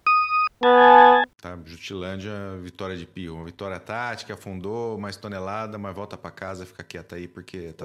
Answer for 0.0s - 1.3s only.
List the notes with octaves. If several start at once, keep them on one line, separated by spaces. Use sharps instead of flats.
D#6
B3 G#5 A5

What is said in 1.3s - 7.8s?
Tá? Jutilândia, vitória de Pirro. Uma vitória tática, afundou, mais tonelada, mas volta para casa, fica quieta aí porque tá